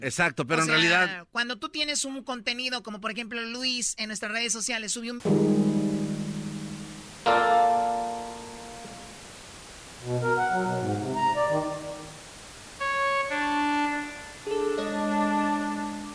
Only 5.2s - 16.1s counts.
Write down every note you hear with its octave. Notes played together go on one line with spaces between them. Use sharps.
D#3 F3 G3 G#3
A#3 F4 A4 D5
B2
A#4
F#5
F#3
B2
G#2
C3
A#5
D5
D#3
C#5
D4
D4 G#4 A4
G#3 C#5 D#5